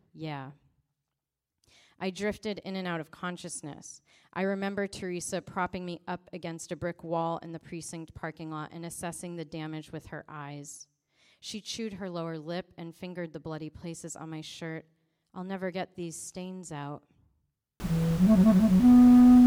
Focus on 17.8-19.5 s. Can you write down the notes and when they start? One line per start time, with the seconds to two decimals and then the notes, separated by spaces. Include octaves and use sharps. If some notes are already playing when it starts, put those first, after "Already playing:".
17.84 F#3
17.88 E3
18.19 F#3
18.27 A3
18.36 F#3
18.44 A3
18.53 F#3
18.60 A3
18.69 F#3
18.81 B3